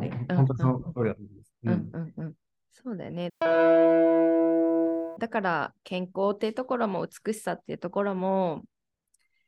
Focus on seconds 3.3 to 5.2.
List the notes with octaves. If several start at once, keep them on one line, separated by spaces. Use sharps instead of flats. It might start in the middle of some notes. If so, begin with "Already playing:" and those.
E4 B4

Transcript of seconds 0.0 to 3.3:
うん本当その通りだと思います。うんうんうん。そうだよね。